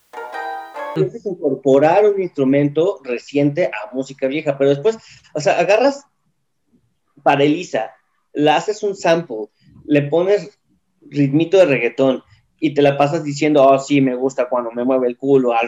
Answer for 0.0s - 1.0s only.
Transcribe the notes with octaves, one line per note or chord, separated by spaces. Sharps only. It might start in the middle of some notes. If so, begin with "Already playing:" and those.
B2 A#4
E4 G#4 G5 A#5
F3 D4 C5 C#5